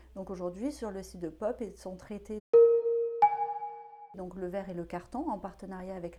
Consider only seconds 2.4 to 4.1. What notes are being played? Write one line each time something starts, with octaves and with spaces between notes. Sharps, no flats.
A#4
G#5